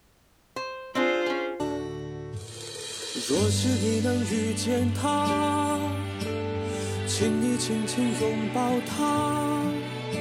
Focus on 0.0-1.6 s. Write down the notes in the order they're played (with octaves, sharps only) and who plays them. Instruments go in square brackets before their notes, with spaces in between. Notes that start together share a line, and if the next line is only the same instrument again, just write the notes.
[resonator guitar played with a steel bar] C5
[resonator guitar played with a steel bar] C4 D4 G#4 [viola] F4 C5
[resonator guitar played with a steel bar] C#4 G#4